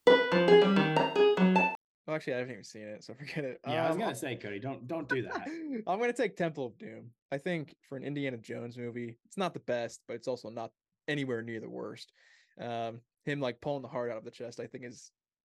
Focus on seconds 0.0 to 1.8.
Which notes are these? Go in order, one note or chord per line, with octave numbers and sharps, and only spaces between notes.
B4
F3
G#4
G3
D#3
A#5
G#4
F#3
A5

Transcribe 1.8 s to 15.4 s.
well, actually I haven't even seen it, so forget it. Yeah, I was Um, gonna say, Kody, don't don't do that. I'm gonna take Temple of Doom. I think for an Indiana Jones movie, it's not the best, but it's also not anywhere near the worst. Um, him like pulling the heart out of the chest, I think is